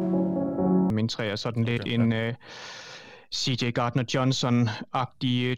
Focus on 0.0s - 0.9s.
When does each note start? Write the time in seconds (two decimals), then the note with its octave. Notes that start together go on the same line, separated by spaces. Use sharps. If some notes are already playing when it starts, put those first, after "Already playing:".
Already playing: F#3 E4
0.13 C#4
0.36 C#4
0.58 F#3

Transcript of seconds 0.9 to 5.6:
min træer. Sådan okay, lidt ja. en øh, CJ Gardner-Johnson-agtig